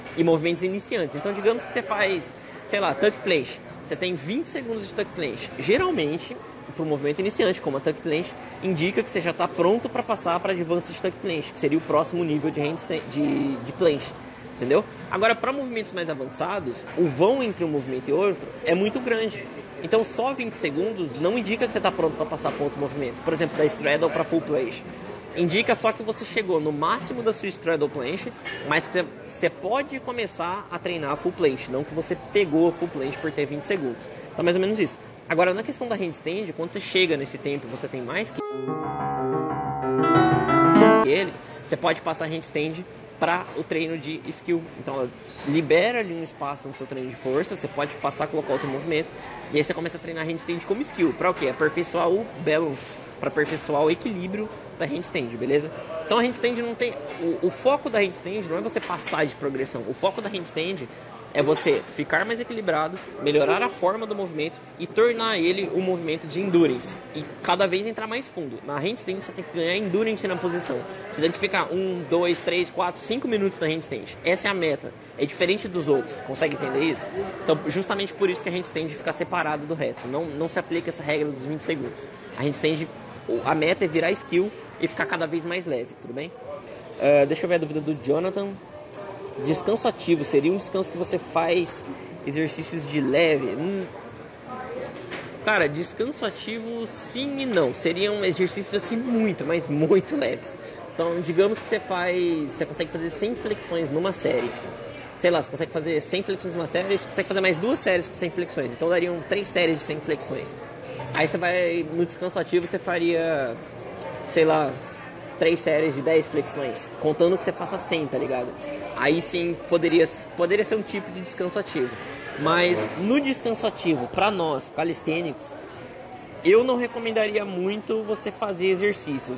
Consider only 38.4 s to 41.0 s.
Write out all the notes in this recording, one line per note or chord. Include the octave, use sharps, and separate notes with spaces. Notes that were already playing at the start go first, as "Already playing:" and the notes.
Already playing: G#4
C3
D#3
C#2
C#2
C3
D#3
C#2
C#2
C3
D#3 E4
D#2 F#4
D#2
C#3 E4
E3
G#3
A3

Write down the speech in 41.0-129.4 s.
ele, você pode passar handstand para o treino de skill. Então, libera ali um espaço no seu treino de força, você pode passar a colocar outro movimento, e aí você começa a treinar handstand como skill. Para o quê? Aperfeiçoar o balance, para aperfeiçoar o equilíbrio da handstand, beleza? Então a handstand não tem. O, o foco da handstand não é você passar de progressão. O foco da handstand é você ficar mais equilibrado, melhorar a forma do movimento e tornar ele um movimento de endurance. E cada vez entrar mais fundo. Na handstand você tem que ganhar endurance na posição. Você tem que ficar um, dois, três, quatro, cinco minutos na handstand. Essa é a meta. É diferente dos outros. Consegue entender isso? Então, justamente por isso que a handstand fica separado do resto. Não, não se aplica essa regra dos 20 segundos. A handstand, a meta é virar skill e ficar cada vez mais leve, tudo bem? Uh, deixa eu ver a dúvida do Jonathan. Descanso ativo seria um descanso que você faz exercícios de leve? Hum. Cara, descanso ativo sim e não. Seriam exercícios assim muito, mas muito leves. Então, digamos que você faz. Você consegue fazer 100 flexões numa série. Sei lá, você consegue fazer 100 flexões numa série, você consegue fazer mais duas séries com 100 flexões. Então dariam três séries de 100 flexões. Aí você vai no descanso ativo, você faria, sei lá, três séries de 10 flexões. Contando que você faça 100, tá ligado? Aí sim poderia, poderia ser um tipo de descanso ativo. Mas no descanso ativo, para nós, calistênicos, eu não recomendaria muito você fazer exercícios.